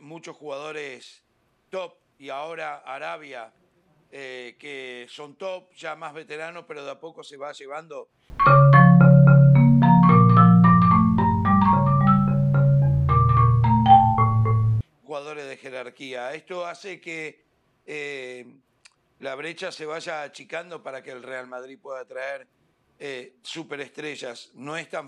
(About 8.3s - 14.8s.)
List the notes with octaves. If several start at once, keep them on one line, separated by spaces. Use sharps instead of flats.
C#6
C#3 D6
F3 C#6
C#3
C#3
A#3
F3 A#5
C#6
A#2 D6
D6
F3 E6
G2 D6
D6
A3 C#6
G2 A#5
G3 D6
A#5
C#6
C#3
D6
G3
E6
C#3
C#3
E2
A#2 D6
D6
A#2 C#6
A3 A#5
G5
A2 A5
A2
A2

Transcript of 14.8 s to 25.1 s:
jugadores de jerarquía. Esto hace que eh, la brecha se vaya achicando para que el Real Madrid pueda traer eh, superestrellas. No es tan